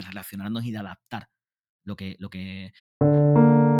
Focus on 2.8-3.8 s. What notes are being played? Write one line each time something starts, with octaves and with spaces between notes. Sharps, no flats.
D3
A#3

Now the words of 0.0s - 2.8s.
relacionarnos y de adaptar lo que, lo que,